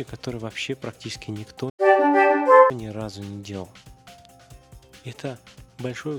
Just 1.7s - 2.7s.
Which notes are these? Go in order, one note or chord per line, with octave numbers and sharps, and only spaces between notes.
G4 D5 A5
D4
G4 D5 A5
D4
A4 C5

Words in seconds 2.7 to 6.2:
ни разу не делал. Это большой